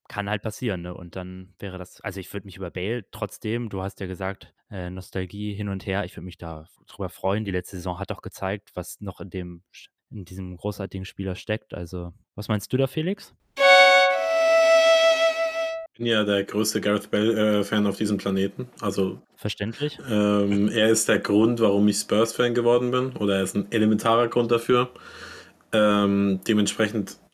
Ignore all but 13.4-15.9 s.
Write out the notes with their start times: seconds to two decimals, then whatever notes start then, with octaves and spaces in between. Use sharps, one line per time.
13.59 C#5 F#5
14.17 E5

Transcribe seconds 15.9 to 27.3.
Ich bin ja der größte Gareth Bale-Fan auf diesem Planeten. Also verständlich. Ähm, er ist der Grund, warum ich Spurs-Fan geworden bin, oder er ist ein elementarer Grund dafür. Ähm, dementsprechend,